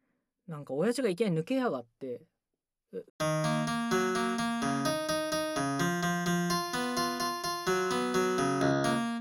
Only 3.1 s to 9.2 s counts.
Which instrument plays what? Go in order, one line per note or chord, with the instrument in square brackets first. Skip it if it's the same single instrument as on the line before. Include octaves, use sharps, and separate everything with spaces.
[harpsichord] D#3
A#3
A#3
F#3
A#3
A#3
C#3
D#4
D#4
D#4
C#3
F3
F3
F3
F4
B3
F4
F4
F4
F#3
B3
F#3
C#3
C#2
A#3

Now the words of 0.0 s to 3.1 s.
なんか親父がいきなり抜けやがって